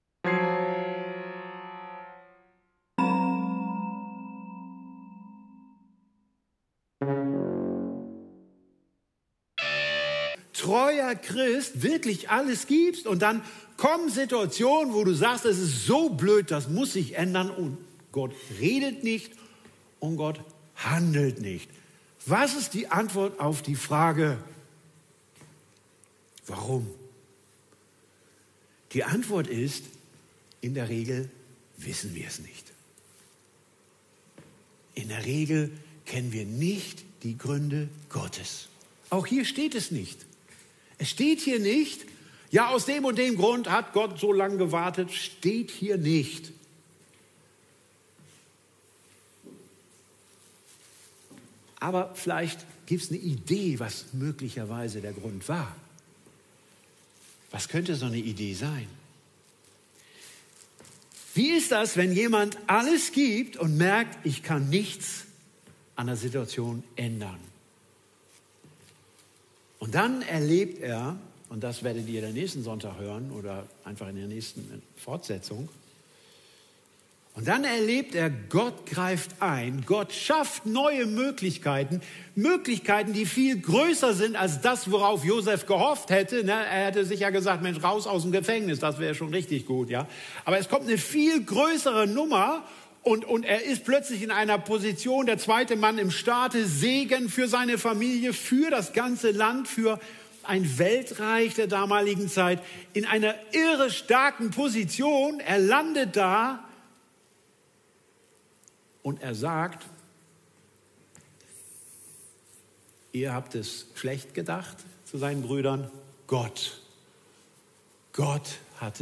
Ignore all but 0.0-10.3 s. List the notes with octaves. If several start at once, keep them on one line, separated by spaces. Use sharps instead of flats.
F3 F#3 G#6 C7
F#3 G#3 C4 A#5 B5 E7
C#3
F#1
D5 E5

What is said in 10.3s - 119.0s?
treuer Christ wirklich alles gibst und dann kommen Situationen, wo du sagst, es ist so blöd, das muss sich ändern und Gott redet nicht und Gott handelt nicht. Was ist die Antwort auf die Frage, warum? Die Antwort ist, in der Regel wissen wir es nicht. In der Regel kennen wir nicht die Gründe Gottes. Auch hier steht es nicht. Es steht hier nicht, ja, aus dem und dem Grund hat Gott so lange gewartet, steht hier nicht. Aber vielleicht gibt es eine Idee, was möglicherweise der Grund war. Was könnte so eine Idee sein? Wie ist das, wenn jemand alles gibt und merkt, ich kann nichts an der Situation ändern? Und dann erlebt er, und das werdet ihr den nächsten Sonntag hören oder einfach in der nächsten Fortsetzung, und dann erlebt er, Gott greift ein, Gott schafft neue Möglichkeiten, Möglichkeiten, die viel größer sind als das, worauf Josef gehofft hätte. Ne? Er hätte sich ja gesagt, Mensch, raus aus dem Gefängnis, das wäre schon richtig gut, ja. Aber es kommt eine viel größere Nummer und, und er ist plötzlich in einer Position, der zweite Mann im Staate, Segen für seine Familie, für das ganze Land, für ein Weltreich der damaligen Zeit, in einer irre starken Position. Er landet da und er sagt, ihr habt es schlecht gedacht zu seinen Brüdern, Gott, Gott hat